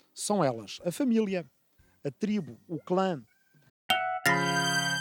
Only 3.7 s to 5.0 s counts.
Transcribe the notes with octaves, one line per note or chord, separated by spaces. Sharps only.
E5 F#5 F7 G7
C#3 F3 F5 B5 G6 A6 A#6 C7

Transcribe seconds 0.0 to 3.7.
São elas a família, a tribo, o clã,